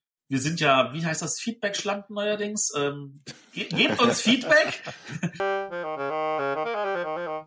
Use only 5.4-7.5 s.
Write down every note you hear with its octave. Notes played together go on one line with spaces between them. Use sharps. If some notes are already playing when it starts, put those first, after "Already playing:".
Already playing: G3
F3
D#3
C#3
D#3
C#3
D#3
A#3
G#3
G3
F3
D#3
F3
D#3